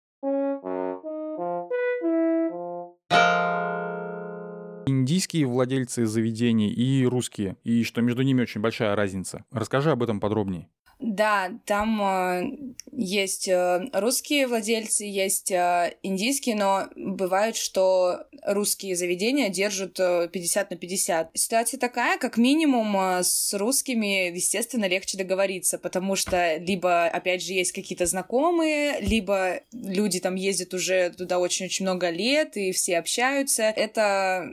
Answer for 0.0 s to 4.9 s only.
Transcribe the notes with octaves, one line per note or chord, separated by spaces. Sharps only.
C#4
F#2
D#4
F3
B4
E4
F3
F3 G#3 A4 A#4